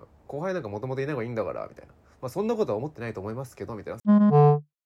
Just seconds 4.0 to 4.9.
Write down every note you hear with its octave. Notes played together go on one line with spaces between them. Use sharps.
G#3
G#3
D3